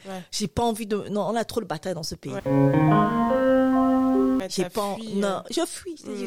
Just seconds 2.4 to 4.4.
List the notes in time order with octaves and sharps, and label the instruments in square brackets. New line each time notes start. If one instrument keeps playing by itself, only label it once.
[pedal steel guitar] C#3 [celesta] C5
[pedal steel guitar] D#3
[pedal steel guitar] G#3 [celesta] F5 C6
[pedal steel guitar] A#3
[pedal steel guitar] C4 [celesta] C5
[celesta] F5 C6
G4